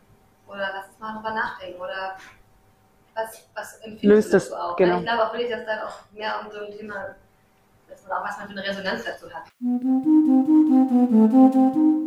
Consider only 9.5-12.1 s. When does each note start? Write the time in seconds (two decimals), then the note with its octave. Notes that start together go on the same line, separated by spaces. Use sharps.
9.62 B3
9.83 C4
10.05 D#4
10.26 C4
10.47 D#4
10.68 C4
10.90 B3
11.11 A3
11.32 C4
11.53 C4
11.75 D#4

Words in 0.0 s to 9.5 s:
oder lass uns mal drüber nachdenken oder was, was empfindest Löst du auch? Genau. Ich glaube auch wirklich, dass dann auch mehr um so ein Thema, dass man auch was man für eine Resonanz dazu hat.